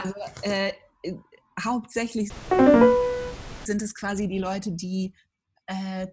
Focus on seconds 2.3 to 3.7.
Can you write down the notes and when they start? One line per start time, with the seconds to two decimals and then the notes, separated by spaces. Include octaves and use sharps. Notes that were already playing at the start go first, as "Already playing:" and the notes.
2.51 F#4
2.59 C4
2.66 D4
2.74 A#3
2.81 B4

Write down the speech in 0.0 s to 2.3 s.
Also, äh, hauptsächlich